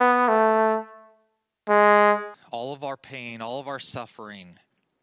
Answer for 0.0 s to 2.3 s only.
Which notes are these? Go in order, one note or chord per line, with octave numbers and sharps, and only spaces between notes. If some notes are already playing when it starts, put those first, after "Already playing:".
Already playing: B3
A3
G#3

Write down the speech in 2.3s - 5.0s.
all of our pain, all of our suffering.